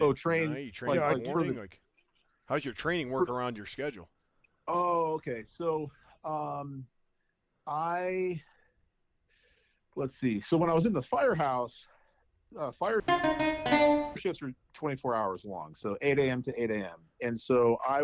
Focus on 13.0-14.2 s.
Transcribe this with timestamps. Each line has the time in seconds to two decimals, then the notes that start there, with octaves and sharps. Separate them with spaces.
13.08 F4
13.24 D#4
13.39 D#4
13.66 B3
13.72 D4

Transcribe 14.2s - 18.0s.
shifts are 24 hours long, so 8 a.m. to 8 a.m. And so I